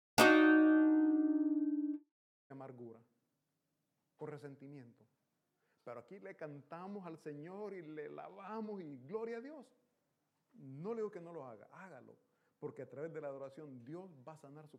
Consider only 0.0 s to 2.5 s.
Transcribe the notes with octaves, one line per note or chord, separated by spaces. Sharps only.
D4 D#4 F#4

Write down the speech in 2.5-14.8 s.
amargura? Con resentimiento. Pero aquí le cantamos al Señor y le lavamos y gloria a Dios. No le digo que no lo haga, hágalo, porque a través de la adoración Dios va a sanar su